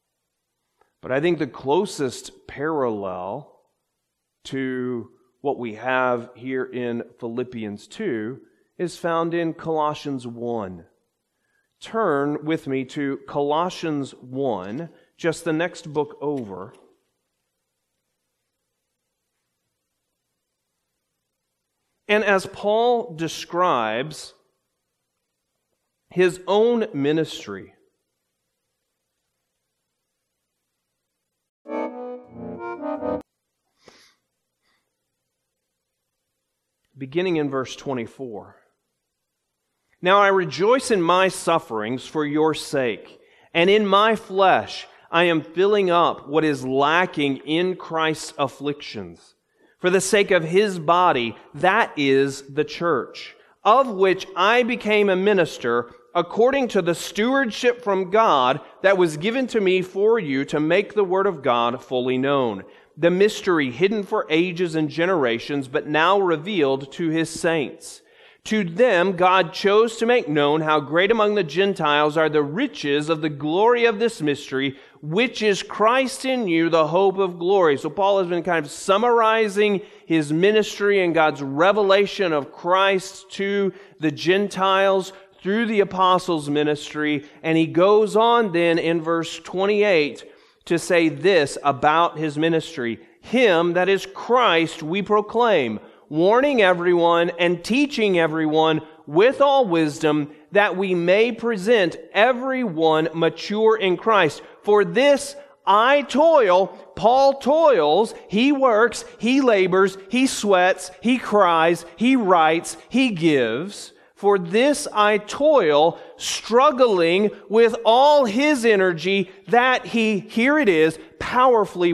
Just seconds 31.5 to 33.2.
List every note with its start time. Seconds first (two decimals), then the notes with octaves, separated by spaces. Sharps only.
31.68 A3 B3 D#4 A4 C#5 D5
31.87 B3
32.26 F2 A#2
32.57 F4 A#4
32.77 C4 D4 D#4
32.97 E2 G#2 B3 C4 D4 D#4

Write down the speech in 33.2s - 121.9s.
beginning in verse 24. Now I rejoice in my sufferings for your sake, and in my flesh I am filling up what is lacking in Christ's afflictions, for the sake of his body, that is the church, of which I became a minister according to the stewardship from God that was given to me for you to make the word of God fully known the mystery hidden for ages and generations, but now revealed to his saints. To them, God chose to make known how great among the Gentiles are the riches of the glory of this mystery, which is Christ in you, the hope of glory. So Paul has been kind of summarizing his ministry and God's revelation of Christ to the Gentiles through the apostles' ministry. And he goes on then in verse 28 to say this about his ministry Him, that is Christ, we proclaim, warning everyone and teaching everyone with all wisdom that we may present everyone mature in Christ. For this I toil. Paul toils. He works. He labors. He sweats. He cries. He writes. He gives. For this I toil, struggling with all his energy that he, here it is, powerfully